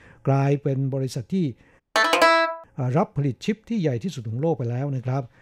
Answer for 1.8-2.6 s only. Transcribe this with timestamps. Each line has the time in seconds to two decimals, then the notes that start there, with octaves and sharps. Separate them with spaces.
1.96 A3
2.04 E4
2.13 F3
2.22 E4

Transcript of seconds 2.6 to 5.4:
รับผลิตชิปที่ใหญ่ที่สุดของโลกไปแล้วนะครับ